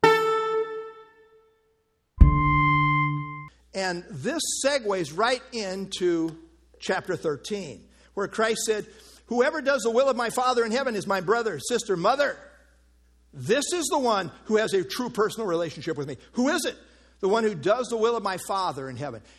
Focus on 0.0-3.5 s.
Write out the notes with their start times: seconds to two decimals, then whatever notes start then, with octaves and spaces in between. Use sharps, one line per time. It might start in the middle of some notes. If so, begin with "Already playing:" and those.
0.04 A4
2.21 D3 C6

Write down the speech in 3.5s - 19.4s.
And this segues right into chapter 13, where Christ said, Whoever does the will of my Father in heaven is my brother, sister, mother. This is the one who has a true personal relationship with me. Who is it? The one who does the will of my Father in heaven.